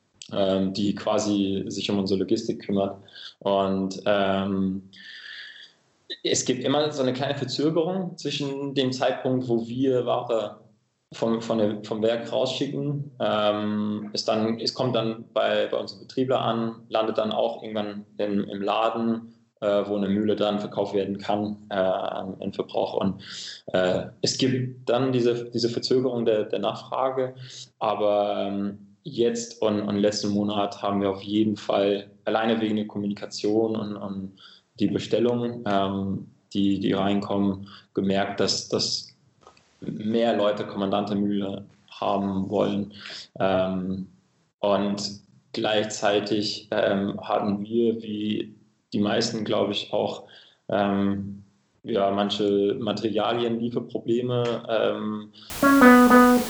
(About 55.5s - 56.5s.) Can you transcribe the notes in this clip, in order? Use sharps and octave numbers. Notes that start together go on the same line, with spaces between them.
C#4
B3
B3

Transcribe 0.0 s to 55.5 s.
ähm, die quasi sich um unsere Logistik kümmert. Und ähm, es gibt immer so eine kleine Verzögerung zwischen dem Zeitpunkt, wo wir Ware vom, von der, vom Werk rausschicken. Ähm, es, dann, es kommt dann bei, bei unseren Betriebler an, landet dann auch irgendwann im, im Laden, äh, wo eine Mühle dann verkauft werden kann äh, an Verbraucher. Und äh, es gibt dann diese, diese Verzögerung der, der Nachfrage, aber ähm, jetzt und, und letzten Monat haben wir auf jeden Fall alleine wegen der Kommunikation und, und die Bestellungen, ähm, die, die reinkommen, gemerkt, dass, dass mehr Leute Kommandante Mühle haben wollen. Ähm, und gleichzeitig ähm, hatten wir, wie die meisten, glaube ich, auch ähm, ja, manche Materialienlieferprobleme ähm,